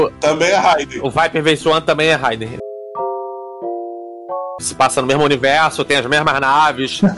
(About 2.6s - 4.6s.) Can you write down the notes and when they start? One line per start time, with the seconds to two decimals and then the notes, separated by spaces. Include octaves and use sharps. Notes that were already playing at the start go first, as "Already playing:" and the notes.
Already playing: G#4 C5 E5
2.95 G4 C5 F5 A#5 D6
3.62 F4 A#4 D5 F5
4.29 C#5 F#5 A5 C#6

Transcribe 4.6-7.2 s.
Se passa no mesmo universo, tem as mesmas naves.